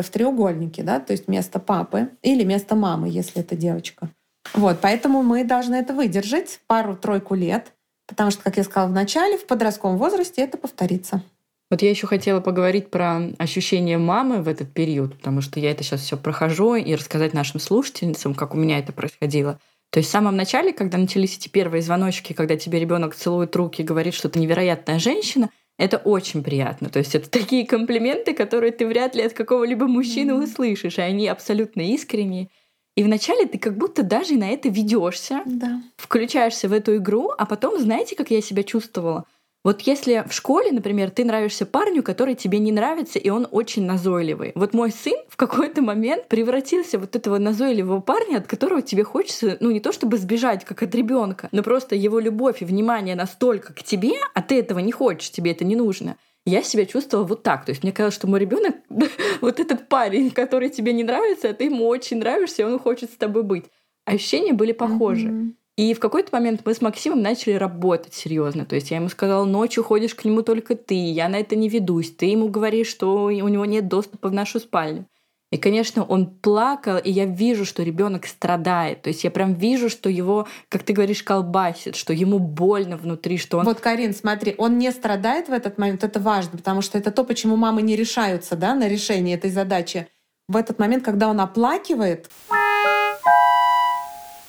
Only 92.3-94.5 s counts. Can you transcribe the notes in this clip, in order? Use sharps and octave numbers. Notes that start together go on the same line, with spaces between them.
G#4 A#5 E6 A6
D5 F6
F5 G#5 B5 G6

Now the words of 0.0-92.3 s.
в треугольнике, да, то есть место папы или место мамы, если это девочка. Вот, поэтому мы должны это выдержать пару-тройку лет, потому что, как я сказала в начале, в подростковом возрасте это повторится. Вот я еще хотела поговорить про ощущение мамы в этот период, потому что я это сейчас все прохожу и рассказать нашим слушательницам, как у меня это происходило. То есть в самом начале, когда начались эти первые звоночки, когда тебе ребенок целует руки и говорит, что ты невероятная женщина, это очень приятно. То есть это такие комплименты, которые ты вряд ли от какого-либо мужчины mm-hmm. услышишь, и они абсолютно искренние. И вначале ты как будто даже на это ведешься, да. включаешься в эту игру, а потом, знаете, как я себя чувствовала? Вот если в школе, например, ты нравишься парню, который тебе не нравится, и он очень назойливый. Вот мой сын в какой-то момент превратился вот этого назойливого парня, от которого тебе хочется, ну не то чтобы сбежать, как от ребенка, но просто его любовь и внимание настолько к тебе, а ты этого не хочешь, тебе это не нужно. Я себя чувствовала вот так. То есть мне казалось, что мой ребенок вот этот парень, который тебе не нравится, а ты ему очень нравишься, и он хочет с тобой быть. Ощущения были похожи. Mm-hmm. И в какой-то момент мы с Максимом начали работать серьезно. То есть я ему сказала, ночью ходишь к нему только ты, я на это не ведусь. Ты ему говоришь, что у него нет доступа в нашу спальню. И, конечно, он плакал, и я вижу, что ребенок страдает. То есть я прям вижу, что его, как ты говоришь, колбасит, что ему больно внутри, что он... Вот, Карин, смотри, он не страдает в этот момент, это важно, потому что это то, почему мамы не решаются да, на решение этой задачи. В этот момент, когда он оплакивает,